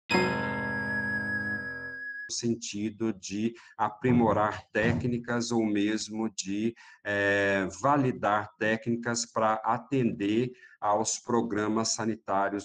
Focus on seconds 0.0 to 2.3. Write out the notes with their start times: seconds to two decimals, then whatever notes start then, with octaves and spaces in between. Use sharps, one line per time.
0.11 F1 G#2 F#3 G#6 C7 D#7